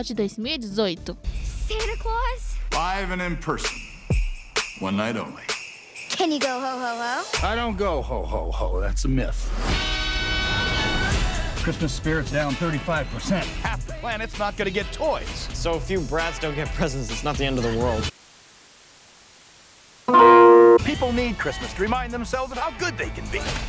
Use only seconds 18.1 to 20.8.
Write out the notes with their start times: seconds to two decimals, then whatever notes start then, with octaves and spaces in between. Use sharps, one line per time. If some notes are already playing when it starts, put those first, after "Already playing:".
20.08 B3
20.13 F4
20.19 A#4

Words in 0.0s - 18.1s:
de 2018. Santa Claus? Live and in person. One night only. Can you go ho ho ho? I don't go ho ho ho. That's a myth. Christmas spirit's down 35%. Half the planet's not gonna get toys. So if you brats don't get presents, it's not the end of the world.